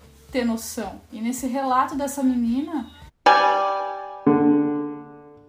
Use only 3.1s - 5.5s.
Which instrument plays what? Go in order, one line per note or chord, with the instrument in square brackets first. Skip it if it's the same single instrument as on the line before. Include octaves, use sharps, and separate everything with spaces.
[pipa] G3 G#5
[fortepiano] D3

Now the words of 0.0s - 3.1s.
ter noção. E nesse relato dessa menina,